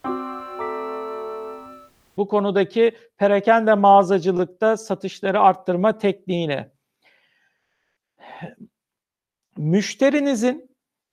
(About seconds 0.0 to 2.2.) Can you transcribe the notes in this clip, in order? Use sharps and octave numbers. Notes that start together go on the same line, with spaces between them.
C4 F#4 D5 C6 D6 E6
A3 A#5 D6 B6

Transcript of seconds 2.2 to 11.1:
bu konudaki perakende mağazacılıkta satışları arttırma tekniğine. Müşterinizin